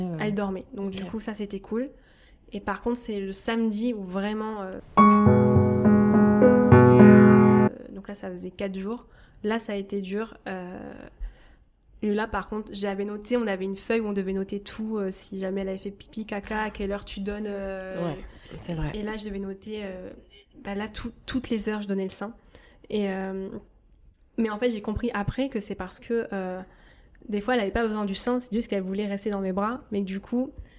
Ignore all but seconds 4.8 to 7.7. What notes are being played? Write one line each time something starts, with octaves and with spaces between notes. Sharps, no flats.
G#3 C#6
B2
B2
G#3
G#3
B3
B2
G#3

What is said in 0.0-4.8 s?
euh, elle dormait. Donc du coup, ça c'était cool. Et par contre, c'est le samedi où vraiment,